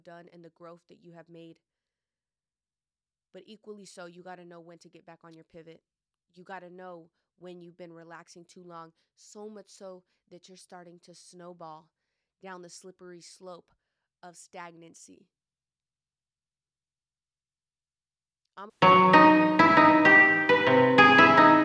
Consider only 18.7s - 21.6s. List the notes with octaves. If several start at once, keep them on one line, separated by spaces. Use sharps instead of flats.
F#3
D#4
E4
D#4
G4
B4
C3
G#4
E4
D#4